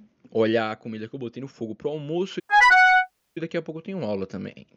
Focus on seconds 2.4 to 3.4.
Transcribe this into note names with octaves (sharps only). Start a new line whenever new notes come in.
G#5
B5
F#5